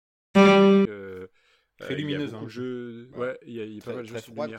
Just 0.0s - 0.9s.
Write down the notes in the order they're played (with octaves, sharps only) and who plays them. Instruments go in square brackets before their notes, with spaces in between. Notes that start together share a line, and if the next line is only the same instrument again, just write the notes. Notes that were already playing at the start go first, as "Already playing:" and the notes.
[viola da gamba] G3